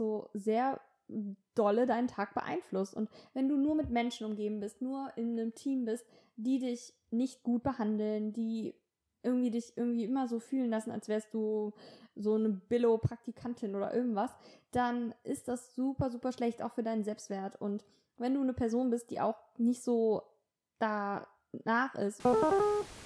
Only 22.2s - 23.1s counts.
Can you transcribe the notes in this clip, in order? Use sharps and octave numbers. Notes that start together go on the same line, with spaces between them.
B3
A4
D#4
G4
G#4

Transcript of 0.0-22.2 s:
so sehr dolle deinen Tag beeinflusst. Und wenn du nur mit Menschen umgeben bist, nur in einem Team bist, die dich nicht gut behandeln, die irgendwie dich irgendwie immer so fühlen lassen, als wärst du so eine Billo-Praktikantin oder irgendwas, dann ist das super, super schlecht auch für deinen Selbstwert. Und wenn du eine Person bist, die auch nicht so da nach ist